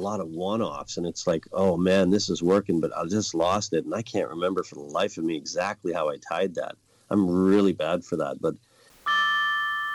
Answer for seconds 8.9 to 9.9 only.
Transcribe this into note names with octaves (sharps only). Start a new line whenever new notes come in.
D6 E6 A6 G7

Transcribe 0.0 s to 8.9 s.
lot of one-offs, and it's like, oh man, this is working, but I just lost it, and I can't remember for the life of me exactly how I tied that. I'm really bad for that, but